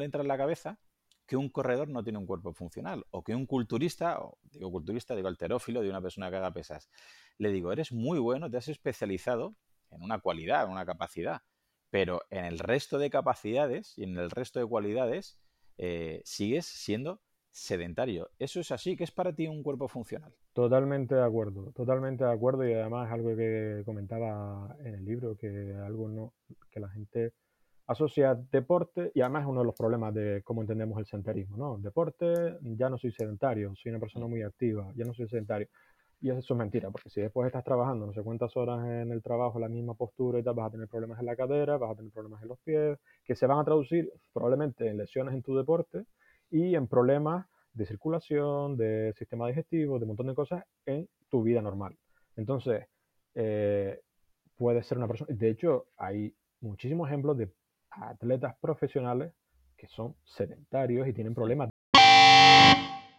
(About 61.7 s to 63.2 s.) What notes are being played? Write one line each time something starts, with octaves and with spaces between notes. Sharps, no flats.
C#4 G5